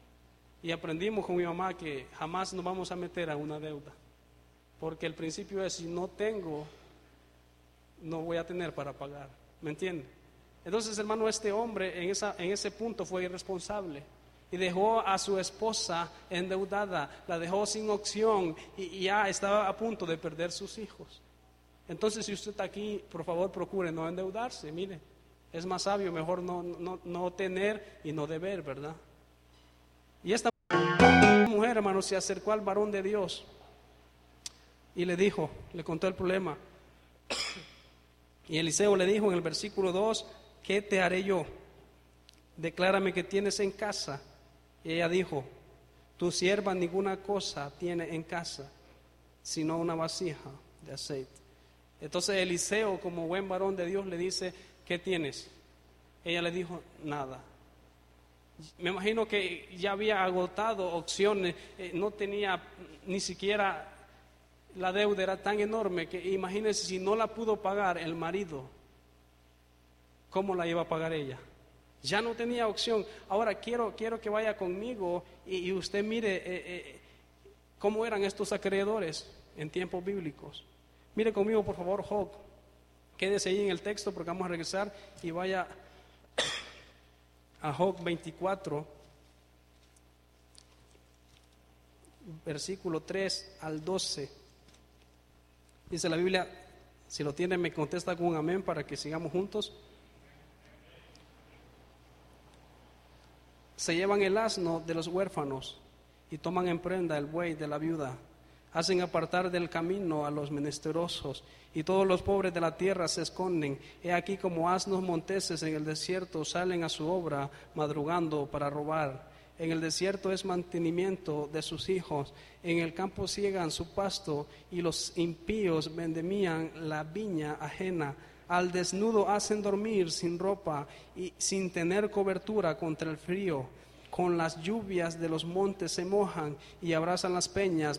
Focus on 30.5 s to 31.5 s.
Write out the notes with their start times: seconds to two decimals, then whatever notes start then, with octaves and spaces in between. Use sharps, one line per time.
30.70 D#3 F3
31.00 F2 B4 F#5 G5
31.22 G#3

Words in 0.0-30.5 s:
Y aprendimos con mi mamá que jamás nos vamos a meter a una deuda. Porque el principio es, si no tengo, no voy a tener para pagar. ¿Me entiende? Entonces, hermano, este hombre en, esa, en ese punto fue irresponsable y dejó a su esposa endeudada, la dejó sin opción y, ya estaba a punto de perder sus hijos. Entonces, si usted está aquí, por favor, procure no endeudarse. Mire, es más sabio, mejor no, no, no tener y no deber, ¿verdad? Y esta